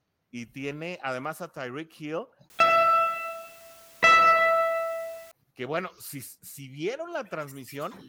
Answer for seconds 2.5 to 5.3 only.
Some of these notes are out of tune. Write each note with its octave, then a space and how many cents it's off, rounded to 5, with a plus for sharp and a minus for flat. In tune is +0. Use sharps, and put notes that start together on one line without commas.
E5 +15
E5 +0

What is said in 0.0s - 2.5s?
y tiene además a Tyreek Hill,